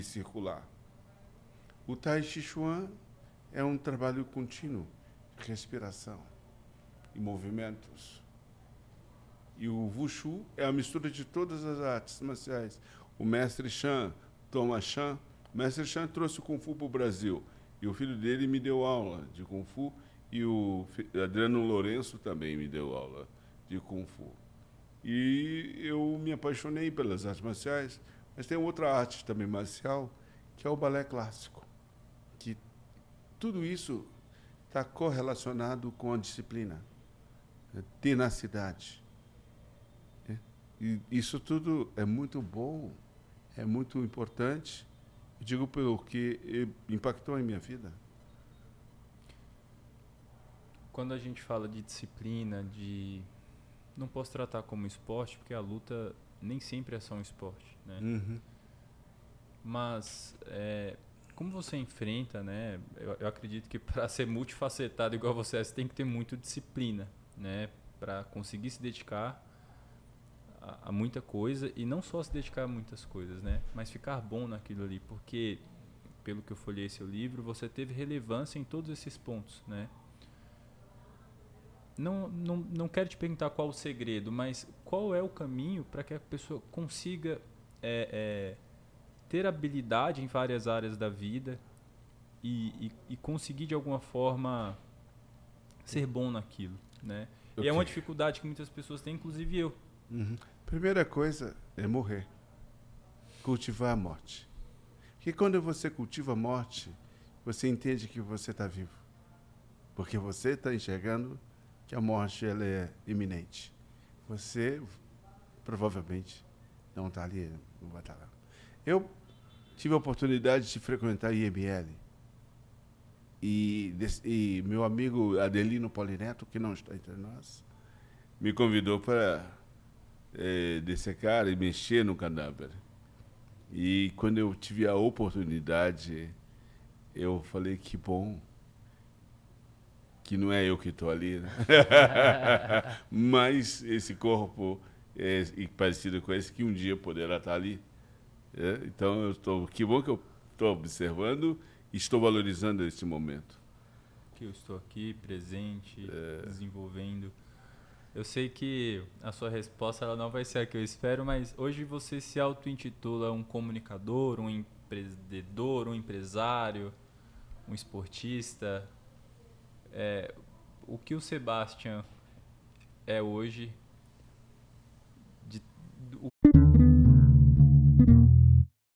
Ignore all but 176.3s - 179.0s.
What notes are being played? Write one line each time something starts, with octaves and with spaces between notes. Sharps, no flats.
D4
D#2 D3 C#4
A#3
B3
D2 C3
D2 C#3
B3
E2 B2 A#3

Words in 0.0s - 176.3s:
circular. O Tai Chi Chuan é um trabalho contínuo, respiração e movimentos. E o Wushu é a mistura de todas as artes marciais. O mestre Chan, Thomas Chan, o mestre Chan trouxe o Kung Fu para o Brasil. E o filho dele me deu aula de Kung Fu. E o Adriano Lourenço também me deu aula de Kung Fu. E eu me apaixonei pelas artes marciais. Mas tem outra arte também marcial, que é o balé clássico. Que tudo isso está correlacionado com a disciplina, a tenacidade. É? E isso tudo é muito bom, é muito importante. Digo pelo que impactou em minha vida. Quando a gente fala de disciplina, de não posso tratar como esporte, porque a luta nem sempre é só um esporte, né? Uhum. Mas é, como você enfrenta, né? Eu, eu acredito que para ser multifacetado igual você é, você tem que ter muito disciplina, né? Para conseguir se dedicar a, a, muita coisa e não só se dedicar a muitas coisas, né? Mas ficar bom naquilo ali, porque pelo que eu folhei seu livro, você teve relevância em todos esses pontos, né? Não, não, não quero te perguntar qual o segredo, mas qual é o caminho para que a pessoa consiga é, é, ter habilidade em várias áreas da vida e, e, e conseguir de alguma forma ser bom naquilo, né? Okay. E é uma dificuldade que muitas pessoas têm, inclusive eu. Uhum. Primeira coisa é morrer, cultivar a morte. Porque quando você cultiva a morte, você entende que você está vivo, porque você está enxergando que a morte ela é iminente. Você provavelmente não está ali, não vai estar tá lá. Eu tive a oportunidade de frequentar a IML. E, e meu amigo Adelino Polineto, que não está entre nós, me convidou para é, dessecar e mexer no cadáver. E quando eu tive a oportunidade, eu falei que bom que não é eu que estou ali, né? mas esse corpo é parecido com esse que um dia poderá estar ali. É, então, eu estou. Que bom que eu estou observando e estou valorizando esse momento. Que eu estou aqui, presente, é. desenvolvendo. Eu sei que a sua resposta ela não vai ser a que eu espero, mas hoje você se auto-intitula um comunicador, um empreendedor, um empresário, um esportista. É, o que o Sebastian é hoje o